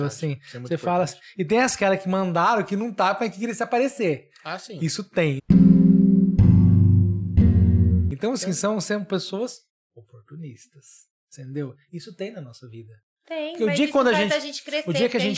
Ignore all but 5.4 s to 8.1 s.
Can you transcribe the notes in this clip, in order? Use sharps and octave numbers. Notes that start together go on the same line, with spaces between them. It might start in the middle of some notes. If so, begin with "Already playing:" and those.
F3 G3 C4
G2 B2 F3
F2 G#2 F#3 A#3